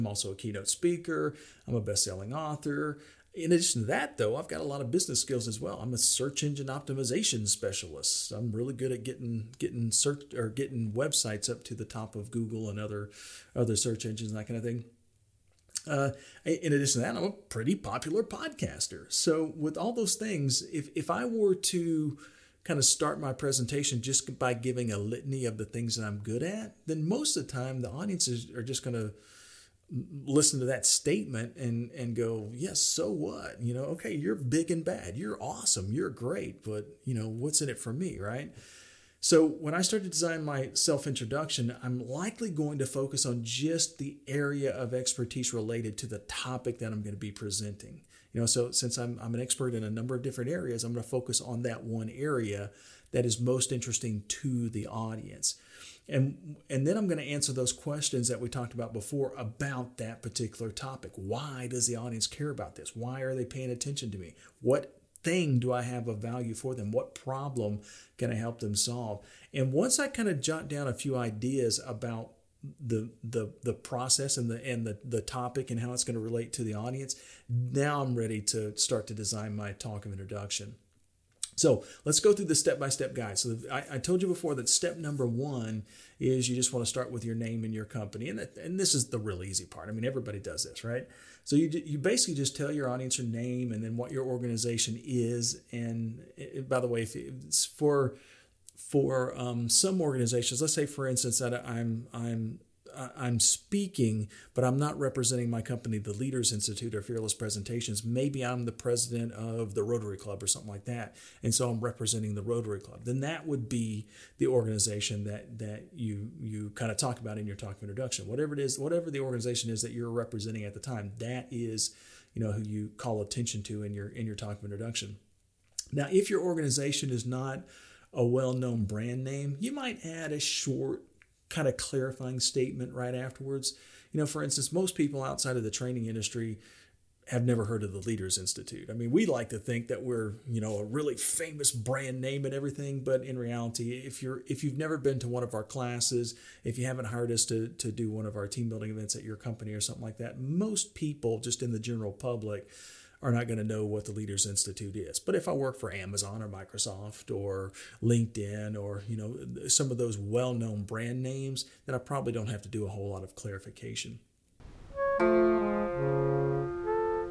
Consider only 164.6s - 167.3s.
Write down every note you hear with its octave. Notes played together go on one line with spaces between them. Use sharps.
C#5
F3 A3
G#3
C#3
A4